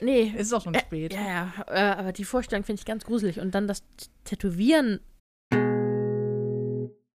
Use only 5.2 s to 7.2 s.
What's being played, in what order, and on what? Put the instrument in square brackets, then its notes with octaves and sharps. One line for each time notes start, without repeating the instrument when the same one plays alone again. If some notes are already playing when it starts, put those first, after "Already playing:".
[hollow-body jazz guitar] B2 G#3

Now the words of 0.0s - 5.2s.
nee. Es ist auch schon Äh, spät. Ja, ja, äh, aber die Vorstellung finde ich ganz gruselig. Und dann das Tätowieren